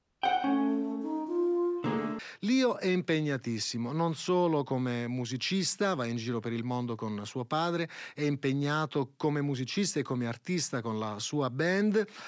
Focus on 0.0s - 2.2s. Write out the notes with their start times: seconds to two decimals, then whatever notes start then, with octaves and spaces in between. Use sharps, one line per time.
0.23 F#5 G5
0.44 A3 C#4
1.02 D#4
1.27 F4
1.84 D3 A3 A#3 G#4